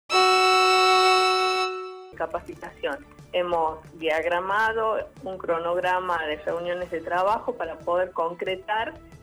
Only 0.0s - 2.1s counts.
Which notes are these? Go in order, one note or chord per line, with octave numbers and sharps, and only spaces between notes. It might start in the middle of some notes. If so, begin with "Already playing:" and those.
F#4 E6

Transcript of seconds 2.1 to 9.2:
capacitación. Hemos diagramado un cronograma de reuniones de trabajo para poder concretar